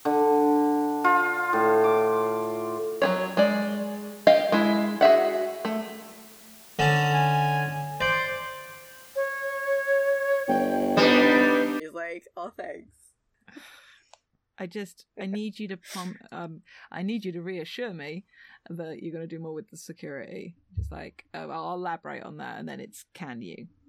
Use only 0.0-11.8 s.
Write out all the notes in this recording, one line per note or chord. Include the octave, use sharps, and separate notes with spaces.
D3
F4
A2
D6
F#3 C#4 C#5
G#3 D5
G4 D#5 F5
G#3 E4
F#4 G#4 E5 F#5
A3
D3 C#4 A5
G#5
C5 D5
C#5
G1 G5
G3 B3 D4 D#4 B4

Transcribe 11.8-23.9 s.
He's like, "Oh, thanks." I just, I need you to prom- um, I need you to reassure me that you're going to do more with the security. Just like, oh, I'll elaborate on that, and then it's can you?